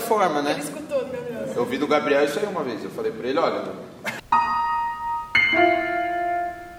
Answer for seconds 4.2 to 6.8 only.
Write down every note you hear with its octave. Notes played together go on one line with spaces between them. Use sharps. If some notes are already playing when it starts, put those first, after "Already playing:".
A#5 D#6
C7 F#7
E4 F4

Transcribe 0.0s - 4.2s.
forma, né? Ele escutou, meu Deus. Eu ouvi do Gabriel isso aí uma vez. Eu falei pra ele, olha,